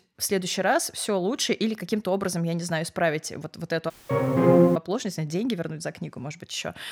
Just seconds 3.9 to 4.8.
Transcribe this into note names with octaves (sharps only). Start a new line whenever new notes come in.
C3 A#4 C#5
F3 C4 G#4 C5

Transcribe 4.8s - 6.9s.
оплошность, деньги вернуть за книгу, может быть, еще.